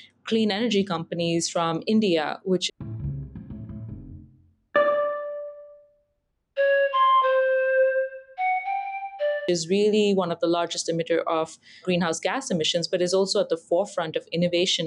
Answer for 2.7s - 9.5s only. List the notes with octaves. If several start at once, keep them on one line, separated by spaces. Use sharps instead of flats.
A2
C2 C#3
F3
A2
A2
F1
D5
C#5
C6
C5
F#5
G5
D5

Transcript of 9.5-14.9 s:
is really one of the largest emitter of greenhouse gas emissions, but is also at the forefront of innovation